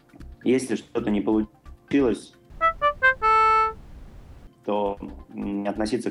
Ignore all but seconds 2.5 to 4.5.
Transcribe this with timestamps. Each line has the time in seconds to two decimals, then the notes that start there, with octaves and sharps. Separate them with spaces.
2.62 E5
2.82 D5
3.03 C5
3.23 A4